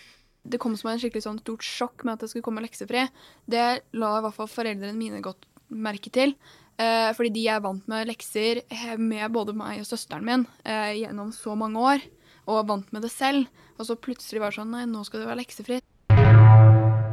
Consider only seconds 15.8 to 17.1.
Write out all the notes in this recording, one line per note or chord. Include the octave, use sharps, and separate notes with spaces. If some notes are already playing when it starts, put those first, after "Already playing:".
A2
C#3
A2